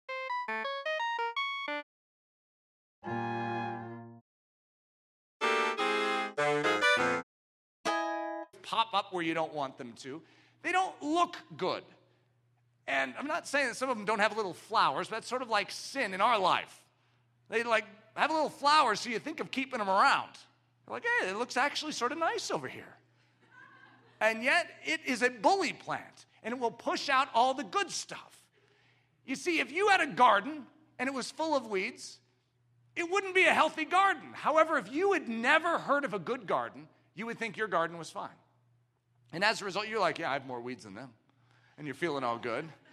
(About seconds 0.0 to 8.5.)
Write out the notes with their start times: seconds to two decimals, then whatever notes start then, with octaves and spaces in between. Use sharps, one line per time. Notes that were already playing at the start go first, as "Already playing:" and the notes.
0.09 C5
0.30 B5
0.48 A3
0.64 C#5
0.86 D#5
1.00 A#5
1.18 A#4
1.37 C#6
1.68 D4
3.04 A#2 G3 F4 G5 G#5
5.42 A3 A#3 D4 F#4 G4 A4
5.78 G#3 C4 E4 G4 G#4
6.38 D3
6.64 G#2 F#3 G#3 F4 G#4 A4
6.82 B4 D5
6.97 F2 A#2 B3
7.85 E4 D#5 G#5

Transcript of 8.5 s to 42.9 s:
pop up where you don't want them to. They don't look good. And I'm not saying that some of them don't have little flowers, but that's sort of like sin in our life. They like have a little flower, so you think of keeping them around. You're like, hey, it looks actually sort of nice over here. And yet, it is a bully plant, and it will push out all the good stuff. You see, if you had a garden and it was full of weeds, it wouldn't be a healthy garden. However, if you had never heard of a good garden, you would think your garden was fine. And as a result, you're like, yeah, I have more weeds than them. And you're feeling all good.